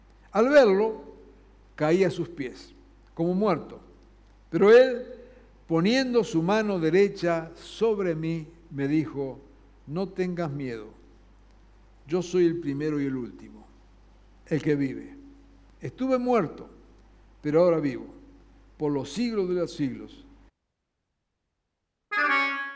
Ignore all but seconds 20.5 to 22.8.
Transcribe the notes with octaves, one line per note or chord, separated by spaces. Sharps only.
G#4
D4
G4
C#4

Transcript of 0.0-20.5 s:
Al verlo, caía a sus pies, como muerto. Pero él, poniendo su mano derecha sobre mí, me dijo, no tengas miedo, yo soy el primero y el último, el que vive. Estuve muerto, pero ahora vivo por los siglos de los siglos